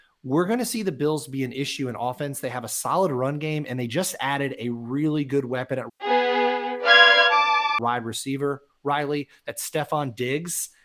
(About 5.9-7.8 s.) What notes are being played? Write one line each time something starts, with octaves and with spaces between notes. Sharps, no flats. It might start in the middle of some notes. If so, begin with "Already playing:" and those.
B3 G#4
B4 D5 F5 C6 F6 G#6
A5 D6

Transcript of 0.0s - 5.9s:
we're going to see the Bills be an issue in offense. They have a solid run game, and they just added a really good weapon at